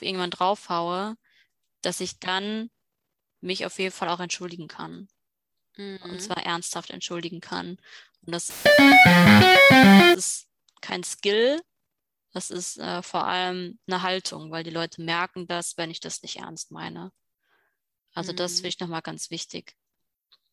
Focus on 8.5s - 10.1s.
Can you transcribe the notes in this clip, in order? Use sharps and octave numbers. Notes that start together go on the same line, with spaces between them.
D5
C#4
F#5
F3
G#2
F#4
C#5
C4
G3
F4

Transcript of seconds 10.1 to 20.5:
ist kein Skill, das ist äh, vor allem eine Haltung, weil die Leute merken das, wenn ich das nicht ernst meine. Also mhm. das finde ich nochmal ganz wichtig.